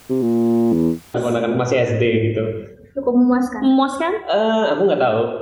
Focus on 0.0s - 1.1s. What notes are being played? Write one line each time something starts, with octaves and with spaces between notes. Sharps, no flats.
C3
A#2
E2